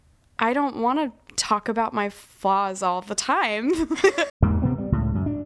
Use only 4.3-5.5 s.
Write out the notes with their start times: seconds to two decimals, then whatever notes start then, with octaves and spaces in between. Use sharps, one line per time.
4.42 E2 G#2 G3 A#3
4.62 C3 B3 C4
4.78 G3
4.92 C#2 A2
5.15 F#2
5.26 D4